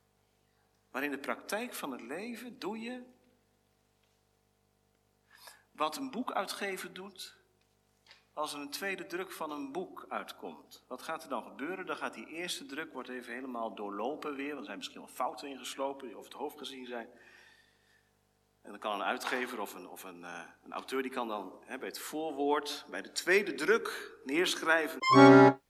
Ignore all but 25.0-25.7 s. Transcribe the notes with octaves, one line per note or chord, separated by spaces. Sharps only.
C6
C3 G3 C#4 C#6